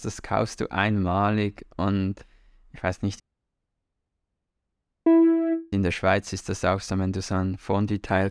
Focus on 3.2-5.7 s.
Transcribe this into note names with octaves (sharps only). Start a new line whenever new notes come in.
E4